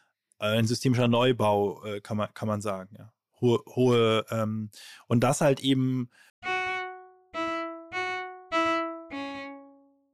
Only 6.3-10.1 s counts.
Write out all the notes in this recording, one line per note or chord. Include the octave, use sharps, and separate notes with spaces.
F#4
E4
F#4
E4
C#4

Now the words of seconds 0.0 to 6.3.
äh, ein systemischer Neubau, äh, kann man kann man sagen. Ja, hohe, hohe ähm, und das halt eben